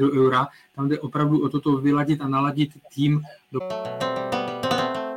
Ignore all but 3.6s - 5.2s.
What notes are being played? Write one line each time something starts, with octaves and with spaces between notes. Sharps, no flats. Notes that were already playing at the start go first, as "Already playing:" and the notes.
Already playing: F#3
A3
B2
G3 C4
G3
G3 B3
G3
B2 C4
B3
A3 C4
A3